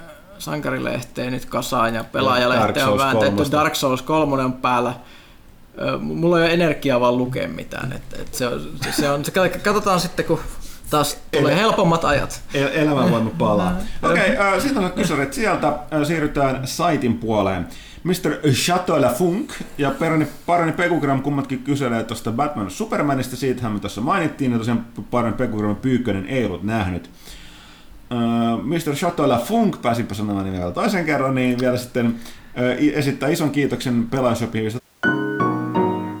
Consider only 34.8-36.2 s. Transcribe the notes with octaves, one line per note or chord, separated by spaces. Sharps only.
C#3 G#3 D#4 F#6
B2 F#3 A#3 D#4 C#6
G#2 F#3 A#3 D#4 A#5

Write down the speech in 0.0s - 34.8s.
sankarilehteen nyt kasaan ja pelaajalehteen on vääntetty. Dark Souls 3 on päällä. Mulla ei ole energiaa vaan lukea mitään. Et, et se, on, se, on, se, katsotaan sitten, kun taas tulee helpommat ajat. El- elämänvoima palaa. Okei, okay, äh, sitten on kysyrit sieltä. Äh, siirrytään saitin puoleen. Mr. Chateau Funk ja Parani, Parani Pekugram kummatkin kyselee tuosta Batman Supermanista, siitähän me tuossa mainittiin, ja tosiaan Parani Pekugram Pyykkönen ei ollut nähnyt. Uh, Mr. Chateau Funk, pääsinpä sanomaan vielä toisen kerran, niin vielä sitten uh, esittää ison kiitoksen pelaajasopivista